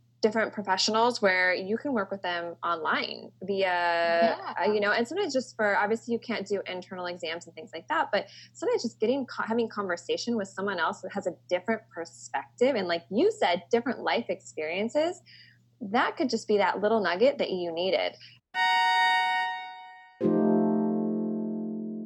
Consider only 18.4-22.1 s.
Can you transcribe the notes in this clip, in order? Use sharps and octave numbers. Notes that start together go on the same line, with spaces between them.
F#5 A#5
F3 A3 D#4 F4 G4 C5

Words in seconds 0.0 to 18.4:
different professionals where you can work with them online via yeah. uh, you know and sometimes just for obviously you can't do internal exams and things like that but sometimes just getting having conversation with someone else that has a different perspective and like you said different life experiences that could just be that little nugget that you needed